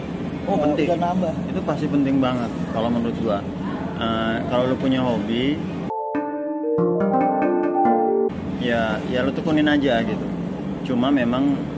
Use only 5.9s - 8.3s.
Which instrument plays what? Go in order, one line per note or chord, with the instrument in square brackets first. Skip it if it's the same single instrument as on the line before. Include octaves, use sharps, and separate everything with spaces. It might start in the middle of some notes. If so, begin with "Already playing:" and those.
Already playing: [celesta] A4 C5 F5 A5
D5
[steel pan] D4 [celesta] D#4
[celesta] D5
D#4
A#4
[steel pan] F3 [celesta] D4
[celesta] D#5
[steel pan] G3
[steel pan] C4 [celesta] G5
[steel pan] D4
[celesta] A4
[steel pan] D4 [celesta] F4
[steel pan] D4 [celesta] D#5
[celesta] G5
[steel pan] A#3
[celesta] A4
G4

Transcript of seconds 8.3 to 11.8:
ya ya lu tekunin aja gitu. Cuma memang